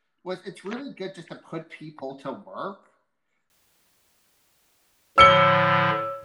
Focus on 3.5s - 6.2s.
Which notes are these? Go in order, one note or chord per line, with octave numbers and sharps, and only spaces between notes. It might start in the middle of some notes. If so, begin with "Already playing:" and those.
A2 D3 F3 C#5 E6 C#7 G7